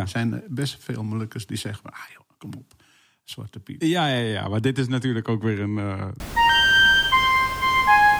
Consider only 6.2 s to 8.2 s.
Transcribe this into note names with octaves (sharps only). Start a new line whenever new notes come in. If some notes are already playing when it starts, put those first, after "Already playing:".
A#5
G6
C6
C6
G#5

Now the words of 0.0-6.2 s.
Er zijn eh, best veel Molukkers die zeggen: ah joh, kom op, Zwarte Piet. Ja, ja, ja, maar dit is natuurlijk ook weer een,